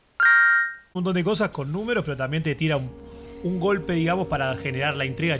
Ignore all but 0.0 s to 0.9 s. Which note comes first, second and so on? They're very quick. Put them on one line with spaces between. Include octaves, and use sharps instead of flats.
F6 G6 A#6